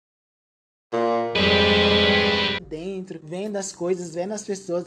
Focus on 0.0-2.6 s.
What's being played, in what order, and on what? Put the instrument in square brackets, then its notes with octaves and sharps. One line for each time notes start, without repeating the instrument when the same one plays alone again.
[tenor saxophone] A#2
[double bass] F2 G3 [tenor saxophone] G#3 [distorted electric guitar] G4 B4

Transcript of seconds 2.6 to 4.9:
dentro, vendo as coisas, vendo as pessoas.